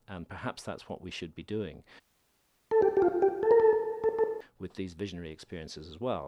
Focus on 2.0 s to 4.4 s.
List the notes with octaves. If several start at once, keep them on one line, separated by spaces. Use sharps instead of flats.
A4
G4
G4
F4
G4
A4
A#4
A4
A4
A4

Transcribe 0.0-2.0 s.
And perhaps that's what we should be doing